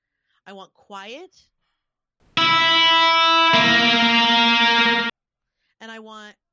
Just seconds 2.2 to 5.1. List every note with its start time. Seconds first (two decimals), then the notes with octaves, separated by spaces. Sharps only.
2.38 E4
3.54 A#3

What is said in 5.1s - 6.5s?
and I want